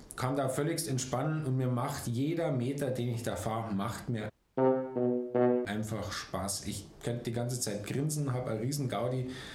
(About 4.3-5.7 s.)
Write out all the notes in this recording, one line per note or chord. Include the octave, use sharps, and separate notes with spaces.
C3
B2
B2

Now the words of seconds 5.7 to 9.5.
einfach Spaß. Ich könnte die ganze Zeit grinsen, habe einen riesen Gaudi